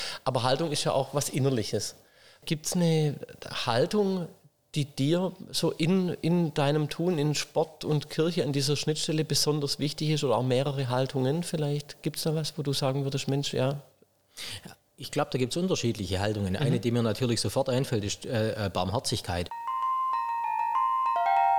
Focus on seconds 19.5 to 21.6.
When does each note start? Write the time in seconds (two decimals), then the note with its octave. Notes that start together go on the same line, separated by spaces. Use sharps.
19.51 A#5
19.67 C6
19.82 C6
20.13 A#5
20.29 A#5
20.44 A5
20.59 A#5
20.75 C6
21.06 A#5
21.16 F5
21.26 G5
21.37 A#5